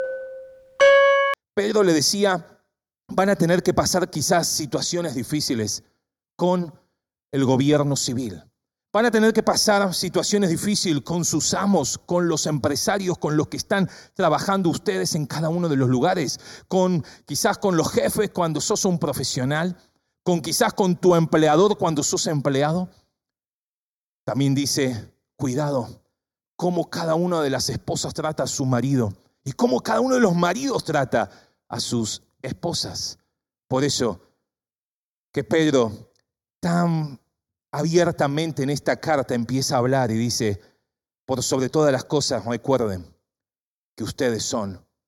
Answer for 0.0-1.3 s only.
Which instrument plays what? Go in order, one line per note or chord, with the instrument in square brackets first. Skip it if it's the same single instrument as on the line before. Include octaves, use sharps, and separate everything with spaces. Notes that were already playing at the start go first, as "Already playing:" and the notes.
Already playing: [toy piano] C5
[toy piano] C#5 [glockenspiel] C#6 G#6 C#7 F#7